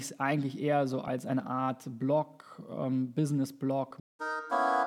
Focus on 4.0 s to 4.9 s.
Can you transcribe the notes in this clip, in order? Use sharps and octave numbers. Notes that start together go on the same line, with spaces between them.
D#4 A#4
A#3 B3 C#4 E4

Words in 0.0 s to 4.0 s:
es eigentlich eher so als eine Art Blog, ähm, Business-Blog,